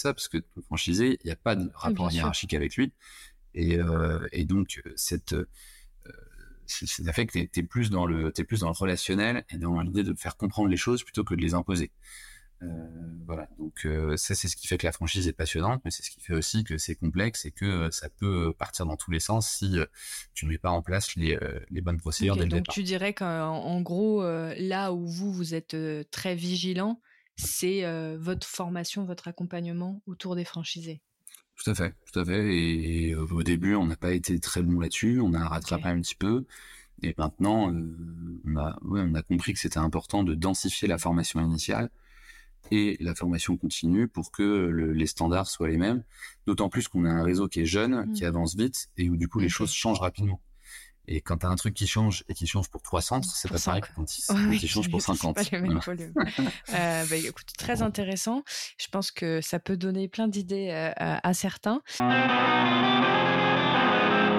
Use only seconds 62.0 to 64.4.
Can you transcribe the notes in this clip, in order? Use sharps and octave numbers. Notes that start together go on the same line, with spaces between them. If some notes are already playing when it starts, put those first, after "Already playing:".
Already playing: B2
C4
B2 B3 C4
D#4
F4
G4
F2 C3 F3 G4
G#4
G#4
G#4
D4
G#2 F3 G#3 B3 C4
B3
C4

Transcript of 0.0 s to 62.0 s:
ça parce que ton franchisé, il n'y a pas de rapport hiérarchique avec lui et, et donc cette ça fait que t'es es plus dans le t'es plus dans le relationnel et dans l'idée de faire comprendre les choses plutôt que de les imposer. Euh, voilà, donc euh, ça c'est ce qui fait que la franchise est passionnante, mais c'est ce qui fait aussi que c'est complexe et que euh, ça peut partir dans tous les sens si tu ne mets pas en place les, les bonnes procédures dès le donc tu dirais qu'en gros, là où vous vous êtes très vigilant, c'est votre formation, votre accompagnement autour des franchisés. Tout à fait, tout à fait. Et, au début, on n'a pas été très bon là-dessus. On a rattrapé un petit peu. Et maintenant, euh, on a, ouais, on a compris que c'était important de densifier la formation initiale et la formation continue pour que les standards soient les mêmes. D'autant plus qu'on a un réseau qui est jeune, mmh. qui avance vite et où du coup les choses changent rapidement. Et quand tu as un truc qui change et qui change pour 300, c'est pas pareil que quand il, change pour 50. Pas le même euh, bah, écoute, très intéressant. Je pense que ça peut donner plein d'idées euh, à, certains.